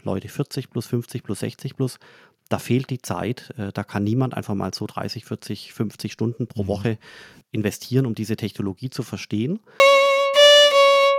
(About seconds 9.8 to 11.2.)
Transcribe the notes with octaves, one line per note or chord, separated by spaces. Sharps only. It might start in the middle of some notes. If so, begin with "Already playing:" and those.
Already playing: C#5
D5
C#5